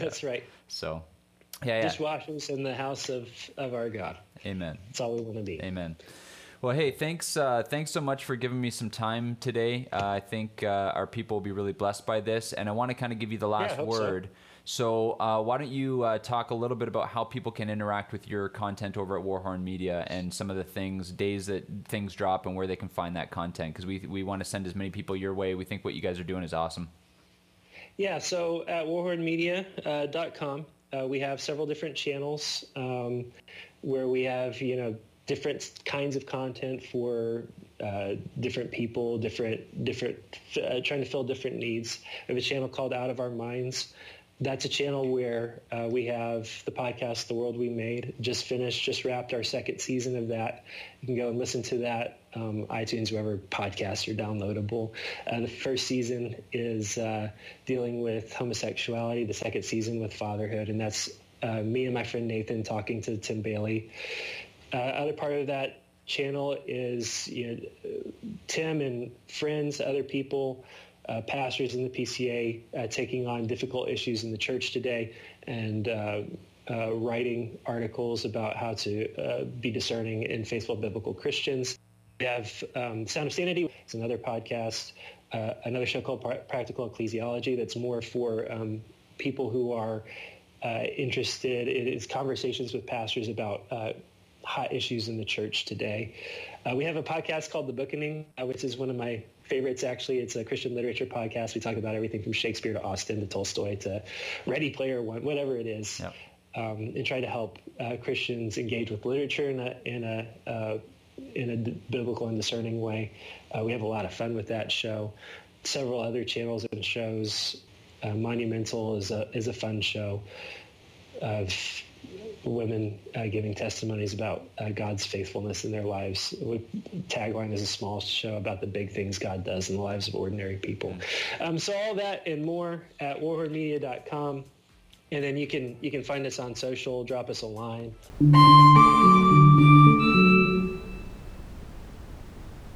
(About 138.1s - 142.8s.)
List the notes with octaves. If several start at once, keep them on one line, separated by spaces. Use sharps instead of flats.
D3
C6
D3
A3 D6
F#3
D3
D3 D6
A3
E6
F#3